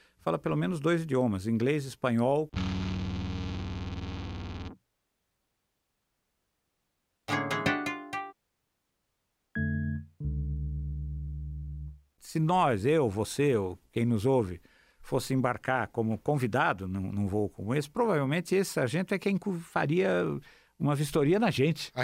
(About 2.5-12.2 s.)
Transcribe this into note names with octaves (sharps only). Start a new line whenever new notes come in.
D1 F#2
A2 D3 G#3 A#3 C#4 G#4
E3 G#3 D#4 G#4
D4 E4 F#4 G4 A4 D#5
F4
G4
F2 D3 A3 G#6
C#2 D3